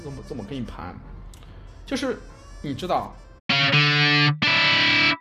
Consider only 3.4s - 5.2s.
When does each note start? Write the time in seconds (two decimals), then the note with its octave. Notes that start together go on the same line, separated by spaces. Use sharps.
3.51 C#4 F5
3.73 D3
4.43 D4 E4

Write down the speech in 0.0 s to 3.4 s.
怎么怎么给你盘？就是你知道，